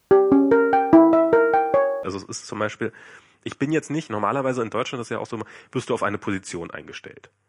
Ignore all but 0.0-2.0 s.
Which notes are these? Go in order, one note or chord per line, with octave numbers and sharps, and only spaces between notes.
G4
C#4
A#4
G5
E4
E5
A#4
G5
C#5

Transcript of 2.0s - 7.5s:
Also es ist zum Beispiel, ich bin jetzt nicht, normalerweise in Deutschland ist ja auch so, wirst du auf eine Position eingestellt.